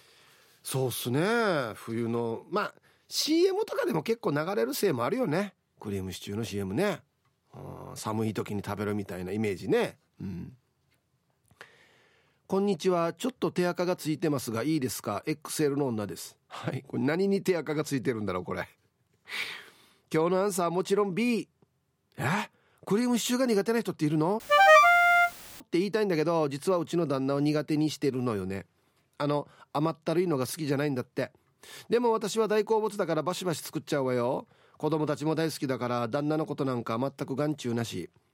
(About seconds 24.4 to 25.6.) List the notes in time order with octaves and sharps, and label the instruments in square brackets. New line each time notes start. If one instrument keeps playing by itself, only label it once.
[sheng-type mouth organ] D5
G5
D#5
D6
F5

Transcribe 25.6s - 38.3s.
って言いたいんだけど、実はうちの旦那を苦手にしてるのよね。あの、甘ったるいのが好きじゃないんだって。でも私は大好物だからバシバシ作っちゃうわよ。子供たちも大好きだから旦那のことなんか全く眼中なし。